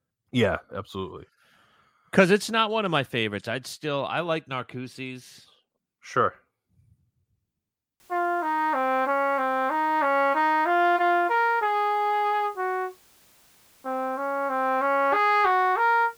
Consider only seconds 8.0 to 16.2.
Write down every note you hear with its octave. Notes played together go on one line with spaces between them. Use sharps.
F4
D#4
C4
C#4
C4
D#4
C#4
D#4
F4
F4
A#4
G#4
F#4
C4
C#4
C4
C#4
G#4
F#4
A#4